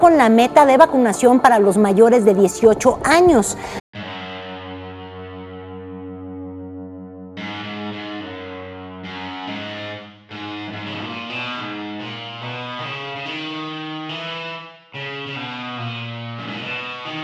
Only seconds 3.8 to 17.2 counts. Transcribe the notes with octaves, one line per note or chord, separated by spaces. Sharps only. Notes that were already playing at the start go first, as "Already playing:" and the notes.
G#2
F#2
G#2
G#2
G#2
F#2
F#2
G#2
G#2
F#2
G#2
C#3
B2
A#2
B2
G#2
A#2
B2
D#3
C#3
C#3
D#3
E3
C#3
C#3
B2
A#2
F#2
G#2
A#2
B2
D#3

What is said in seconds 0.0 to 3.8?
con la meta de vacunación para los mayores de 18 años.